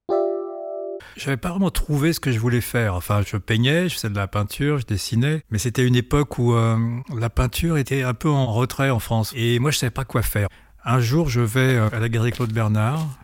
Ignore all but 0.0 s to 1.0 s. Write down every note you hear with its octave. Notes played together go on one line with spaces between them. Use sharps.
F4 G4 D5 E5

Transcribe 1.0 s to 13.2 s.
J'avais pas vraiment trouvé ce que je voulais faire. Enfin, je peignais, je faisais de la peinture, je dessinais, mais c'était une époque où euh, la peinture était un peu en retrait en France. Et moi, je savais pas quoi faire. Un jour, je vais euh, à la galerie Claude Bernard,